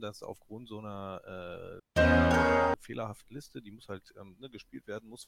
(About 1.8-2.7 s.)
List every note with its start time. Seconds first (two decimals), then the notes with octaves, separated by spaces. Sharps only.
1.96 E2 B3 C#4 C5 D#5
2.31 G#4 A#4 C#5 G5 G6